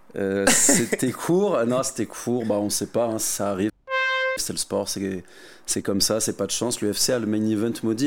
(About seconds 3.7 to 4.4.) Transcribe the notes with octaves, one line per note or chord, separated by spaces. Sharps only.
C5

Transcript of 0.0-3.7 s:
Euh, c'était court. Non, c'était court. Bah, on sait pas. hein, ça arrive.